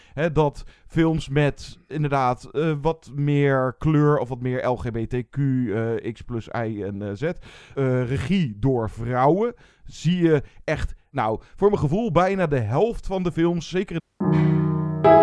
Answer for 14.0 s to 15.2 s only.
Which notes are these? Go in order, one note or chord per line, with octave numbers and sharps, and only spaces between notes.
F#2 D#3
E4 G#4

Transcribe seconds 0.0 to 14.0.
Hè, dat films met inderdaad eh, wat meer kleur of wat meer LGBTQ, eh, X plus I en Z, regie door vrouwen, zie je echt, nou, voor mijn gevoel bijna de helft van de films, zeker in